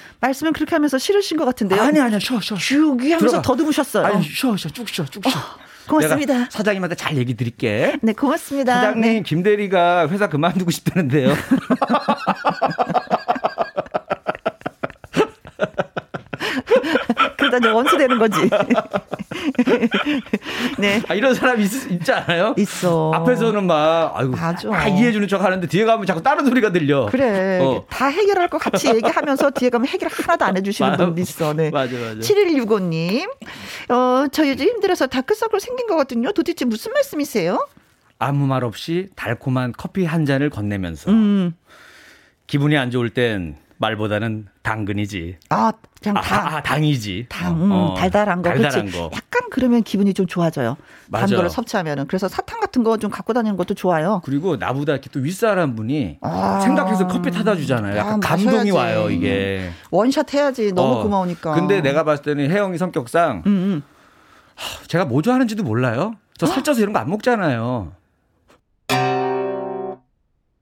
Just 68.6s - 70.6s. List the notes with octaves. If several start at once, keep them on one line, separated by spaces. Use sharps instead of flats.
C3 G3 F#4 A#5